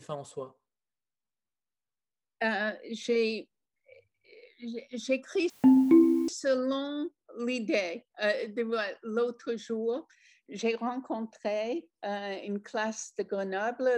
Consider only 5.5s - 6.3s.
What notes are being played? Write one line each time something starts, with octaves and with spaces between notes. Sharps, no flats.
C4
E4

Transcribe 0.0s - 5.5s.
fin en soi? Euh, J'écris